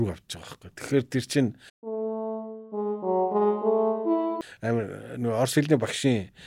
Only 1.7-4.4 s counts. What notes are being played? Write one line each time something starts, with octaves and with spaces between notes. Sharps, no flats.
A3
G#3
F#3
G#3
A3
E4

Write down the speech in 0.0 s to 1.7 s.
авч байгаа байхгүй. Тэгэхээр тэр чинь